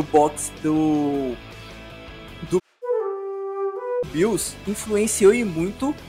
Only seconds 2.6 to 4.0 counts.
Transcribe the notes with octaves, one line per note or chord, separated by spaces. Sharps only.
B4
A4
G4
B4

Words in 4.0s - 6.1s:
Bills, influenciou e muito